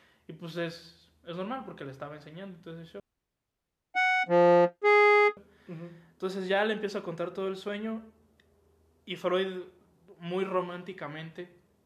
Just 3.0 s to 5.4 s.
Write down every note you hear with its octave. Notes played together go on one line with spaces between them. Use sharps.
F#5
F3
G#4